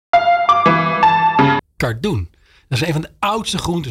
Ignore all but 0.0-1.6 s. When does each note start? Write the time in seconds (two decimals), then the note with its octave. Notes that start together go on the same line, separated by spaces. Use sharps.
0.13 F5
0.49 D6
0.66 E3
1.03 A5
1.39 C#3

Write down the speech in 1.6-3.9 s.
Cardoon. Dat is een van de oudste groenten.